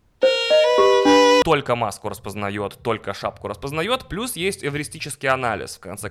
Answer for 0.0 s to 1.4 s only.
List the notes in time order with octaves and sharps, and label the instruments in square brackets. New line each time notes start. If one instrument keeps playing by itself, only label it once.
[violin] A#4 [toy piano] C5
[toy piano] D#5
[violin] B4
[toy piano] G4
[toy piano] D4 [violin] B4